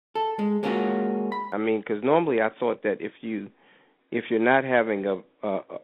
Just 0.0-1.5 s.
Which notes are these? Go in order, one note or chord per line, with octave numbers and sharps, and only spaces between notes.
A4
G#3
G#3 A#3 C#4 D4 F4 F#4
B5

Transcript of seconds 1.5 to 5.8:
I mean, because normally I thought that if you if you're not having a a,